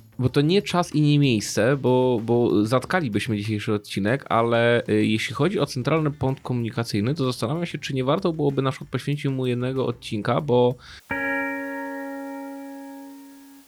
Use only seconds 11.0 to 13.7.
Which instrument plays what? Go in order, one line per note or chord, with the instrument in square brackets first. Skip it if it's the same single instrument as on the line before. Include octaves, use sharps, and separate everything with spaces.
[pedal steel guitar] C#4 A#4